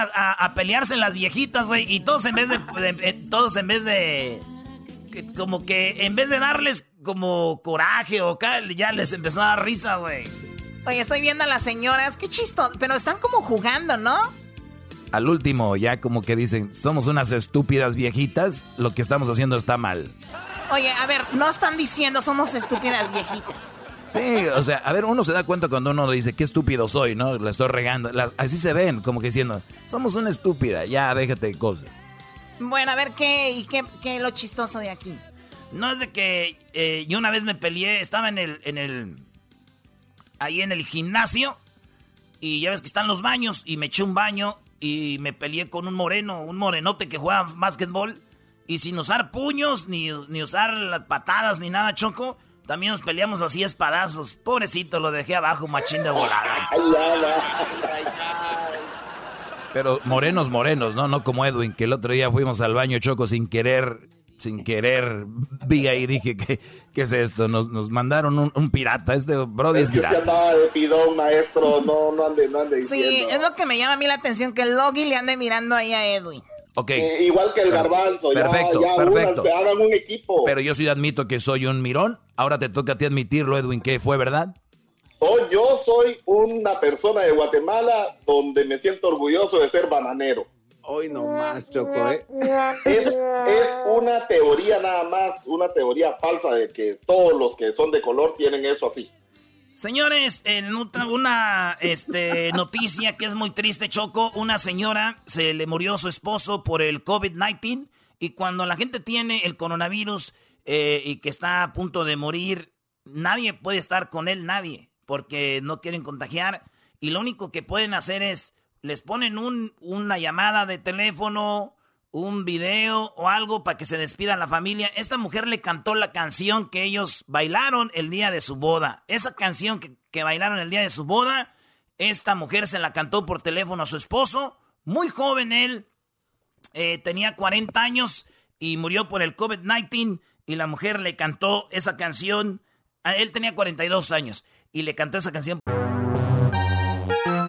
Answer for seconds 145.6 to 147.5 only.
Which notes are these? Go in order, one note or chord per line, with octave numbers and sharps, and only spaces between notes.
G2 B2
C3
F#2 G5 A#5
A#4 G#5
F3 E6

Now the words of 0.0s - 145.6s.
a, pelearse las viejitas, güey. Y todos en vez de todos en vez de como que en vez de darles como coraje o cal, ya les empezó a dar risa, güey. Oye, estoy viendo a las señoras, qué chisto, pero están como jugando, ¿no? Al último, ya como que dicen, somos unas estúpidas viejitas, lo que estamos haciendo está mal. Oye, a ver, no están diciendo somos estúpidas viejitas. Sí, o sea, a ver, uno se da cuenta cuando uno dice, qué estúpido soy, ¿no? La estoy regando. así se ven, como que diciendo, somos una estúpida, ya déjate de cosas. Bueno, a ver, ¿qué, y qué, es lo chistoso de aquí? No es de que eh, yo una vez me peleé, estaba en el, en el, ahí en el gimnasio y ya ves que están los baños y me eché un baño y me peleé con un moreno, un morenote que juega básquetbol y sin usar puños ni, ni usar las patadas ni nada choco. También nos peleamos así espadazos. Pobrecito, lo dejé abajo, machín de volada. Pero morenos, morenos, ¿no? No como Edwin, que el otro día fuimos al baño choco sin querer sin querer vi ahí dije, ¿qué, qué es esto? Nos, nos mandaron un, pirata, este Brody es, pirata. andaba de pidón, maestro, no, no ande, no ande Sí, es lo que me llama a mí la atención, que el Logi le ande mirando ahí a Edwin. Okay. Eh, igual que el garbanzo, perfecto, ya, perfecto. hagan un equipo. Pero yo sí admito que soy un mirón. Ahora te toca a ti admitirlo, Edwin, que fue verdad. Oh, yo soy una persona de Guatemala donde me siento orgulloso de ser bananero. Hoy no más, Choco, ¿eh? Es, una teoría nada más, una teoría falsa de que todos los que son de color tienen eso así. Señores, en una este, noticia que es muy triste, Choco, una señora se le murió su esposo por el COVID-19 y cuando la gente tiene el coronavirus eh, y que está a punto de morir, nadie puede estar con él, nadie, porque no quieren contagiar y lo único que pueden hacer es les ponen un, una llamada de teléfono, un video o algo para que se despida la familia. Esta mujer le cantó la canción que ellos bailaron el día de su boda. Esa canción que, bailaron el día de su boda, esta mujer se la cantó por teléfono a su esposo. Muy joven él, eh, tenía 40 años y murió por el COVID-19 y la mujer le cantó esa canción. Él tenía 42 años y le cantó esa canción